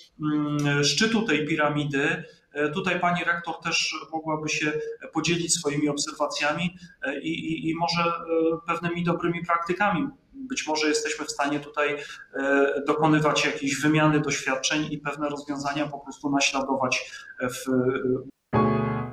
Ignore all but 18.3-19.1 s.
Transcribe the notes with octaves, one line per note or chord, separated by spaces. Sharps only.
D2 B2 G#4 C#5 G#5 C#6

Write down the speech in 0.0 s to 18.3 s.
mm, szczytu tej piramidy, tutaj pani rektor też mogłaby się podzielić swoimi obserwacjami i, i, i może pewnymi dobrymi praktykami być może jesteśmy w stanie tutaj e, dokonywać jakiejś wymiany doświadczeń i pewne rozwiązania po prostu naśladować w e,